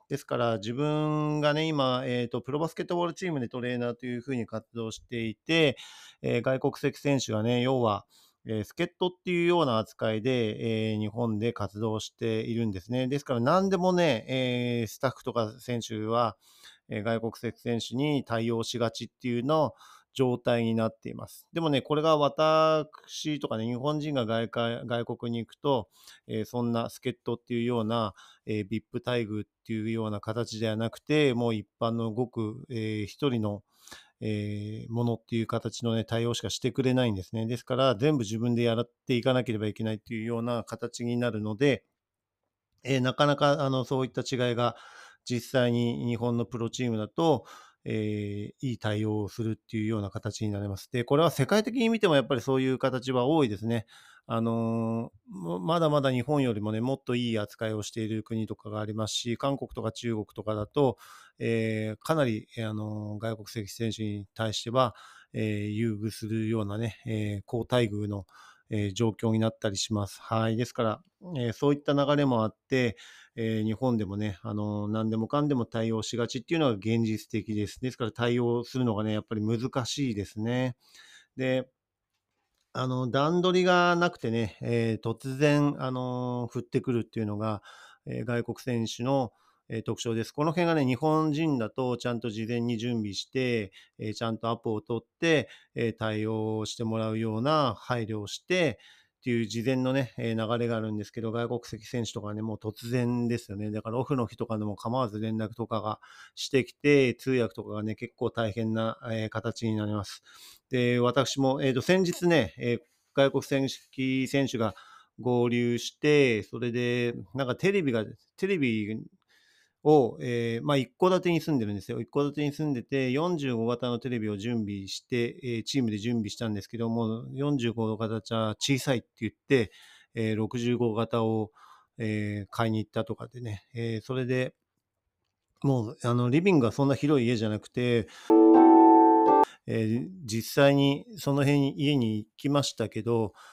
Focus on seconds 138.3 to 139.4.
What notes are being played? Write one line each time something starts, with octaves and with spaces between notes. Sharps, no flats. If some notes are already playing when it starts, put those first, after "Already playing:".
Already playing: B3 E4 A4 D5
C4 F#4 A4
D4 G4 C5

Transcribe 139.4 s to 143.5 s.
えー、実際にその辺に家に行きましたけど、